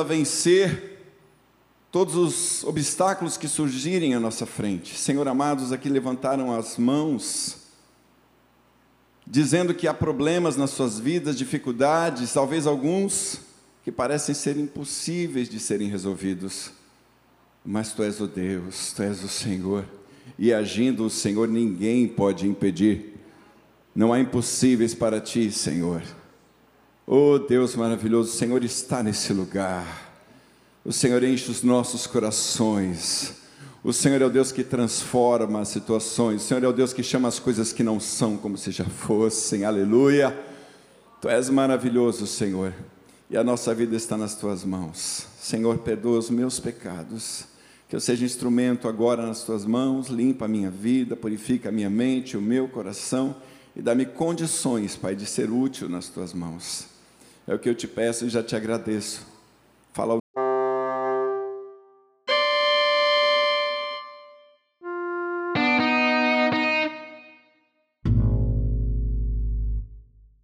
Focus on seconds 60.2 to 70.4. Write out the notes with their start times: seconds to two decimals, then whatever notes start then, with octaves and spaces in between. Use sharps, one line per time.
60.37 C3 G4
62.28 D5 C6
64.82 F4
65.56 B3 D4
65.79 D#4
66.53 D#4
68.05 G#1 A#2